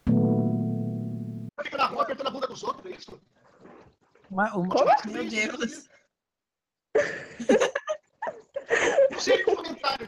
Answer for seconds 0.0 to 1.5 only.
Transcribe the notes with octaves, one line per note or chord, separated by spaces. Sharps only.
A#2 D#3 F#3 A3 B3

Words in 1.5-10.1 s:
na rua apertando a bunda dos outros, é isso? Uma- uma- Como? Meu Deus. Seria um comentário.